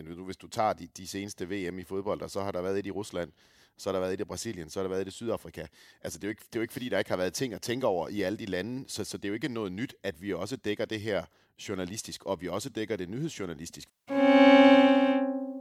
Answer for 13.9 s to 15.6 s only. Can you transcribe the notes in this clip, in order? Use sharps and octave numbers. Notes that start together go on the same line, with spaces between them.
C4 C#4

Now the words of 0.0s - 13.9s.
Nu, hvis du tager de, de seneste VM i fodbold, og så har der været et i Rusland, så har der været et i Brasilien, så har der været et i Sydafrika. Altså, det er, jo ikke, det er jo ikke fordi, der ikke har været ting at tænke over i alle de lande, så, så det er jo ikke noget nyt, at vi også dækker det her journalistisk, og vi også dækker det nyhedsjournalistisk.